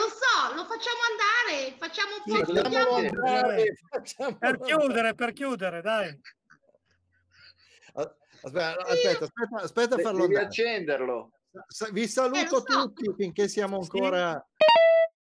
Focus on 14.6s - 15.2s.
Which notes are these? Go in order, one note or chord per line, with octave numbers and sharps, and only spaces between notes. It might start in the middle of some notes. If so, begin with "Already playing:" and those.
D#5
A#5
E5